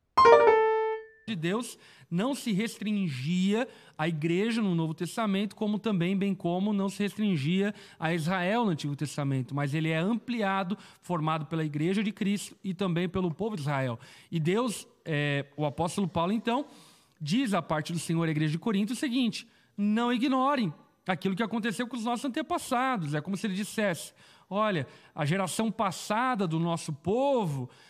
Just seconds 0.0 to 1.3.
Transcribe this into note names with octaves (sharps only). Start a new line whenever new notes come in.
C6
A#4
D5
A#4
A4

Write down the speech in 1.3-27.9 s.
de Deus não se restringia à igreja no Novo Testamento, como também, bem como, não se restringia a Israel no Antigo Testamento, mas ele é ampliado, formado pela igreja de Cristo e também pelo povo de Israel. E Deus é, o apóstolo Paulo, então, diz à parte do Senhor à igreja de Corinto o seguinte: não ignorem aquilo que aconteceu com os nossos antepassados. É como se ele dissesse: olha, a geração passada do nosso povo